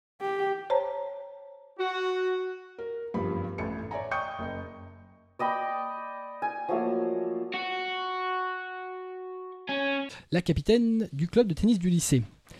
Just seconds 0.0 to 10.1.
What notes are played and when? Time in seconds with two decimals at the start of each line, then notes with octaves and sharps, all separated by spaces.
0.21 G4
0.70 C5 C#5 A5 A#5
1.79 F#4
2.79 A#4
3.14 F#1 G2 F3 G3 B3 B5
3.58 A1 E3 A4 C#7
3.91 C#5 D5 E5 G#5 A#5
4.11 D#5 G5 C#6 D#6 G6 C#7
4.39 F#1 D#5
5.39 D5 D#5 G5 B5
6.42 G#5
6.69 F3 F#3 A3 A#3
7.54 F#4
9.69 C#4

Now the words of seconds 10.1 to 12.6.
la capitaine du club de tennis du lycée.